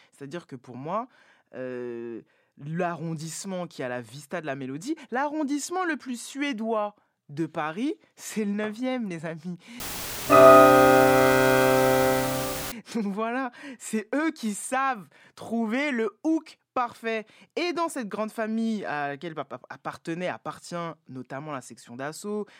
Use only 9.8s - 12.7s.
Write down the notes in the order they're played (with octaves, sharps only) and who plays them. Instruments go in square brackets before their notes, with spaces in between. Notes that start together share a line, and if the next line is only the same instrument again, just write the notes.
[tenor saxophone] C3 [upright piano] D4 E5 D#6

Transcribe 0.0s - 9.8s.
C'est-à-dire que pour moi, l'arrondissement qui a la vista de la mélodie, l'arrondissement le plus suédois de Paris, c'est le 9e, les amis.